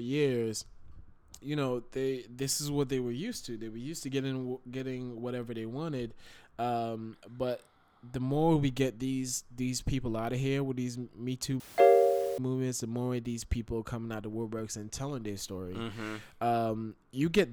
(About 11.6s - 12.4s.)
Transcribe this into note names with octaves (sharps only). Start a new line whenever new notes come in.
G4 A#4 C#5 F5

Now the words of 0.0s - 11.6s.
years. You know, they this is what they were used to. They were used to getting getting whatever they wanted, um, but the more we get these these people out of here with these Me Too